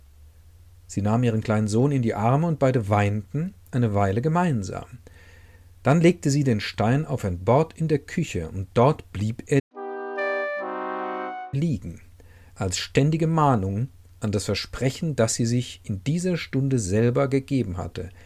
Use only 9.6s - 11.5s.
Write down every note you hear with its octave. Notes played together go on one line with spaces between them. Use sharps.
B3 D#4 G4
D5
G3 C4 D#4 F#4
F#5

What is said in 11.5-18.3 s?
liegen, als ständige Mahnung an das Versprechen, das sie sich in dieser Stunde selber gegeben hatte.